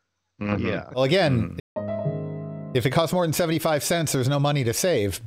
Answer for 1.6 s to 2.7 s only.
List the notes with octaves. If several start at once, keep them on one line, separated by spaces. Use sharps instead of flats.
G#2 D#5
E5
D#5
D#3 G#3 C#4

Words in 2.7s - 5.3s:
if it costs more than 75 cents, there's no money to save.